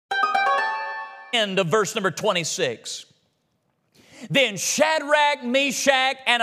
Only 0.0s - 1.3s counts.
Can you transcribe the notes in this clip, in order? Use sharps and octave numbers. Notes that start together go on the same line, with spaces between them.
G5
D#6
G5
C#5
A5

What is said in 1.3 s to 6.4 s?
end of verse number 26. Then Shadrach, Meshach, and